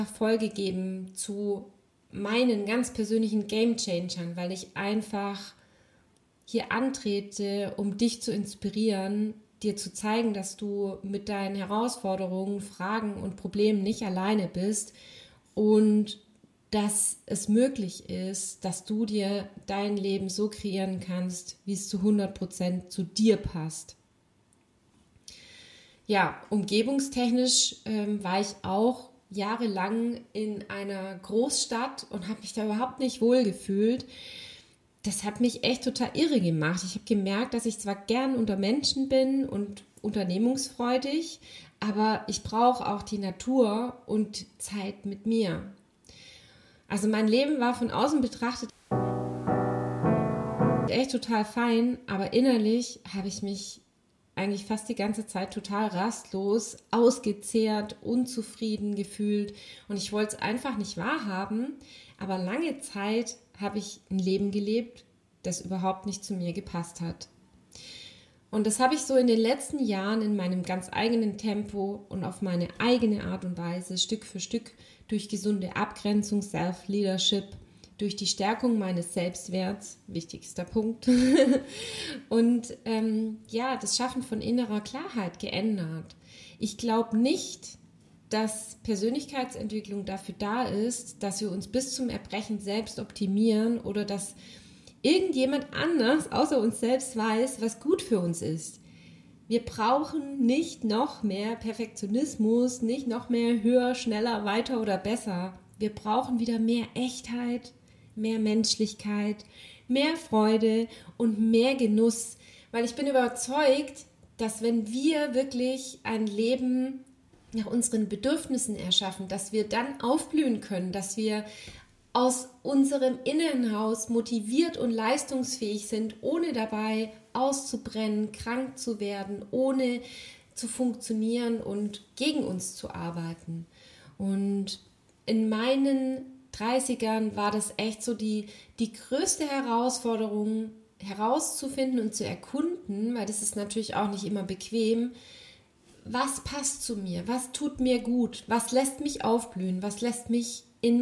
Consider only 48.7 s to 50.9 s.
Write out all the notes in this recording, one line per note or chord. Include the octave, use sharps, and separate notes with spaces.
B1 B2 G3
B1 B2 G3
F#1 E2 B2 A3
F#1 E2 B2 A3